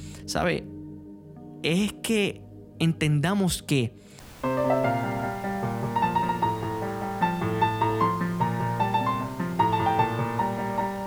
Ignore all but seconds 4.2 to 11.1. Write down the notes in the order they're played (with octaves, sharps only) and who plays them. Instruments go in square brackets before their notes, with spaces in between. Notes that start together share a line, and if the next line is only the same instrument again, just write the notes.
[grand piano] C3 C5
D5
C3
E5
A#2 F5
G3
G3
G3
A#2
A#2
A#5
F3 A5
A#5
F3
A#5
A2 A#5
A2
G3
G3
F3 A5
A2
A2 A5
A2 A#5
F3 C6
F3
A#2 A#5
A#2
G3 A5
A5
C3
C6
C3
F3
A2 A#5
A5
A2
G5
A#2 A5
A#2
G3 A#5
G3
G3 A#5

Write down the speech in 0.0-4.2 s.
¿Sabe? Es que entendamos que